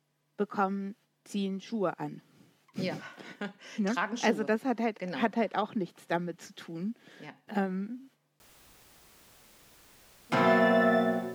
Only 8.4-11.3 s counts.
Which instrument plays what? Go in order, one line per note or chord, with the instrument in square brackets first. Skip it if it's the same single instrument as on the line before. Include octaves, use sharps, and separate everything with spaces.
[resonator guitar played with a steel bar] B2 F#3 C4 [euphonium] A#3 [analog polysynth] E5 A6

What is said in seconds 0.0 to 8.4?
bekommen, ziehen Schuhe an. Ja. ne? Tragen Schuhe. Also das hat halt, genau. hat halt auch nichts damit zu tun. Ja. Ähm,